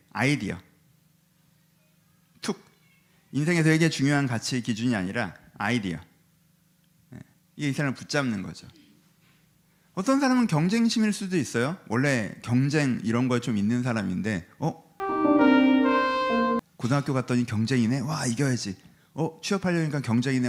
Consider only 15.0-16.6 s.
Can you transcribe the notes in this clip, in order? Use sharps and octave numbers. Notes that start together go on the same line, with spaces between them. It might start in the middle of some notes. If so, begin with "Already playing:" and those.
Already playing: G4
D#4
D4
C4 A#4
C5
A#3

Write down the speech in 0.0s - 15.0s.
아이디어. 툭. 인생에 되게 중요한 가치 기준이 아니라 아이디어. 예. 이게 이 사람을 붙잡는 거죠. 어떤 사람은 경쟁심일 수도 있어요. 원래 경쟁 이런 거에 좀 있는 사람인데, 어